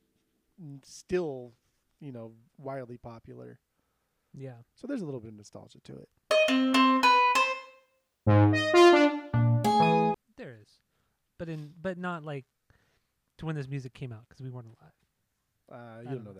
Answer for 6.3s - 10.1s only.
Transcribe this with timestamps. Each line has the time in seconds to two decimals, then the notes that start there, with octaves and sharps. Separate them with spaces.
6.31 D#5
6.48 C4
6.74 C4
7.03 B4
7.35 C5
8.26 G#2
8.53 D#5
8.74 F4
8.92 D4
9.33 A#2 D4
9.64 A3 G#4
9.80 E3 D#6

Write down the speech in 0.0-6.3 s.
still you know wildly popular yeah, so there's a little bit of nostalgia to it